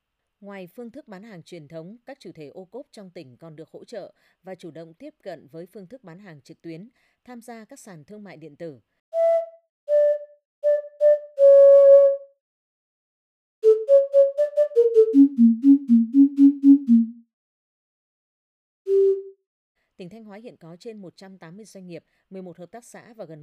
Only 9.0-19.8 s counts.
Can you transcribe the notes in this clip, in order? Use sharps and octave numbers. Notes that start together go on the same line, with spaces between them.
E5
D5
D5
D5
C#5
A4
C#5
C#5
D5
D5
A#4
A4
C#4
A#3
C#4
A#3
C#4
C#4
C#4
A#3
G4